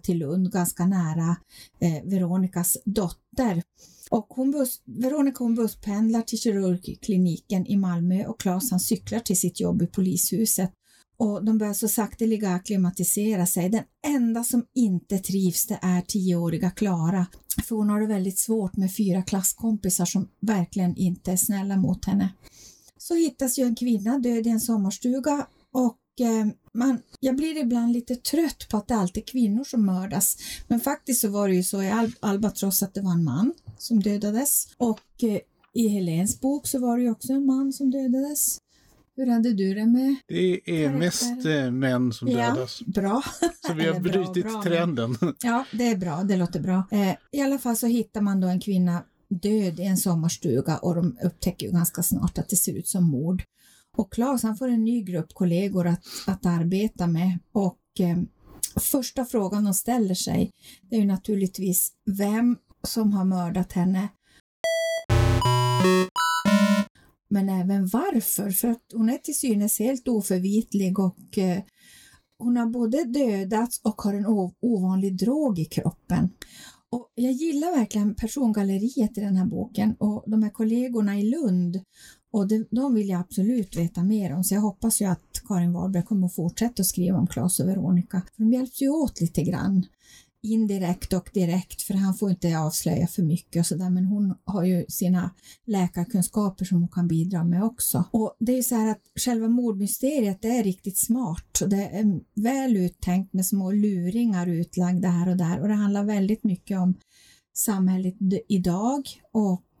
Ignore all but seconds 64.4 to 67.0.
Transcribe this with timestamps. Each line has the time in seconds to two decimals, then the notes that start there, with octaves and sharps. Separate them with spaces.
64.64 E5
65.10 G#1 F2 A#2
65.41 B2 B5
65.80 F#3 F#4
66.16 B5 E6 F#6
66.45 G3 G#3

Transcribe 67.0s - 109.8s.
men även varför, för att hon är till synes helt oförvitlig och eh, hon har både dödats och har en ovanlig drog i kroppen. Och jag gillar verkligen persongalleriet i den här boken och de här kollegorna i Lund och det, de vill jag absolut veta mer om. Så jag hoppas ju att Karin Wahlberg kommer att fortsätta att skriva om Claes och Veronica. För de hjälps ju åt lite grann. Indirekt och direkt för han får inte avslöja för mycket och sådär. Men hon har ju sina läkarkunskaper som hon kan bidra med också. Och det är så här att själva mordmysteriet det är riktigt smart. Och det är väl uttänkt med små luringar utlagda här och där. Och det handlar väldigt mycket om samhället idag och